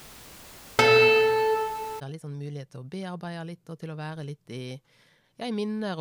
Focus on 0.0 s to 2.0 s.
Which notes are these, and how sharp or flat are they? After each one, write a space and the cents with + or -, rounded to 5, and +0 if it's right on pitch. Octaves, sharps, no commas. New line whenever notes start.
A4 -5